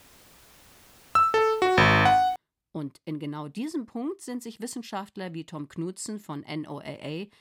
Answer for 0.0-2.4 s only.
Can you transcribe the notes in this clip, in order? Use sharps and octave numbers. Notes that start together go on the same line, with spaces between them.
E6
A4
F#4
G#1
F#5